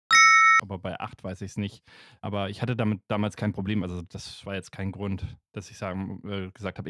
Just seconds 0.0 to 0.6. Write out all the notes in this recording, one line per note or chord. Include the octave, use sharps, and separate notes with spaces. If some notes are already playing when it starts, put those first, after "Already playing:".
E6 A#6 C#7